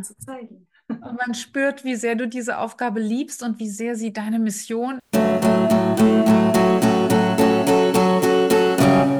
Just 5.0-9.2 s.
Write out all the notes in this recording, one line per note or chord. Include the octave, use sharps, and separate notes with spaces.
G2 D3 F#3 A3 C#4
A2 F#3 A3
A2 F#3 A3
A2 F#3 A3
A2 F#3 A3
A2 F#3 C#4 F#4 A4
A2 F#3 C#4 F#4 A4
A2 F#3 C#4 F#4 A4
A2 F#3 C#4 F#4 A4
F#3 C#4 F#4 A4
F#3 C#4 F#4 A4
F#3 C#4 F#4 A4
F#3 C#4 F#4 A4
F#2 C#3 G3 C#4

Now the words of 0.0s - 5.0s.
zu zeigen. Und man spürt, wie sehr du diese Aufgabe liebst und wie sehr sie deine Mission